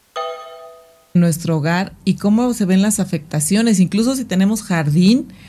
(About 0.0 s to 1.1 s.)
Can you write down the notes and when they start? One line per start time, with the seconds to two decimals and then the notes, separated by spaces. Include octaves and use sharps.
0.16 B4 E5 G5 D#6